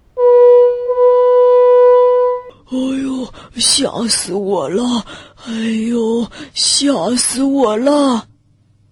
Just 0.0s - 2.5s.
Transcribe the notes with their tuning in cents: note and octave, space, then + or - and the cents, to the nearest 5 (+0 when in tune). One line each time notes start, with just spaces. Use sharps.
B4 -20
B4 +5